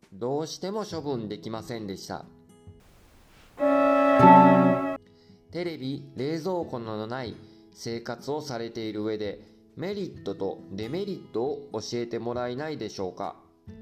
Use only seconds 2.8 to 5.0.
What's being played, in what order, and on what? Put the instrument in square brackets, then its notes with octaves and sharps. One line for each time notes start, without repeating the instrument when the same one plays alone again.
[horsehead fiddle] C#4 E5 [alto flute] D5
[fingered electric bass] C3 F#3 [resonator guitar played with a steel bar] A4 A5